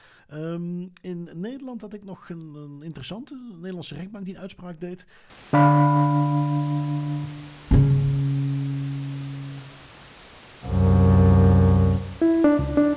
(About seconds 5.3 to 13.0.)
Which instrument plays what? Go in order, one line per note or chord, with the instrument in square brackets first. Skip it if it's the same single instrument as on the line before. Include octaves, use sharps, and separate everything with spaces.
[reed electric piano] D3 D4 F5 B5
[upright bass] C#3 C#4
[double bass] C2 F#2
[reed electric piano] E4
D4
C#2
D4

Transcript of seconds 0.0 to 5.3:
Um, in Nederland had ik nog een, interessante Nederlandse rechtbank die een uitspraak deed.